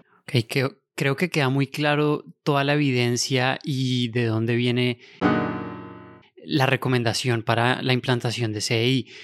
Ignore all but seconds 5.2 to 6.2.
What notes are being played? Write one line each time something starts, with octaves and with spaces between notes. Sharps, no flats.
F#2 A#2 D3 D#4 G#4 F#5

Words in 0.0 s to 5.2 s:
Ok, creo que queda muy claro toda la evidencia y de dónde viene